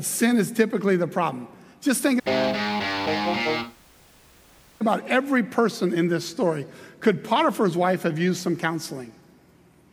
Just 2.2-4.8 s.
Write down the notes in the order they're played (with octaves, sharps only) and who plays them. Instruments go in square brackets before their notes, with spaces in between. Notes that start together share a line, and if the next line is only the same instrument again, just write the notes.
[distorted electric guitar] G#2 [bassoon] C3
[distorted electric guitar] G#2
G2
[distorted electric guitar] G#2 [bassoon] D#3
[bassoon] F3
[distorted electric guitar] A#2
[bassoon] D#3